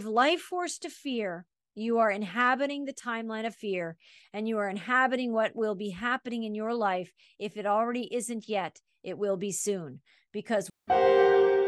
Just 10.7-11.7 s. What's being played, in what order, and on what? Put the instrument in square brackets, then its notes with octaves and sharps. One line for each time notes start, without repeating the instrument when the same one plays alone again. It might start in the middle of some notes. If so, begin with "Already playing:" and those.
[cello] G4 [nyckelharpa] A#4 C5 [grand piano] F#5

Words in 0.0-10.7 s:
life force to fear, you are inhabiting the timeline of fear and you are inhabiting what will be happening in your life. If it already isn't yet, it will be soon because